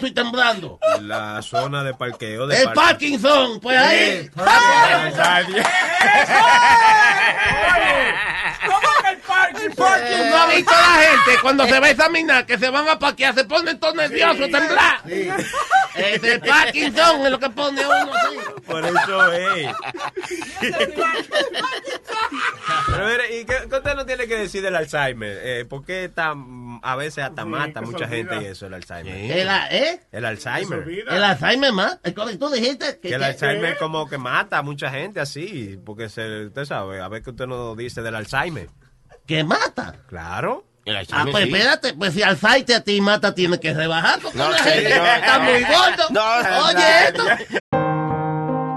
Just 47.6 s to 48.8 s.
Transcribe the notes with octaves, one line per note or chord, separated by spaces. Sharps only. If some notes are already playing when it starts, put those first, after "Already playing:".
D#3 C5
D#3
C4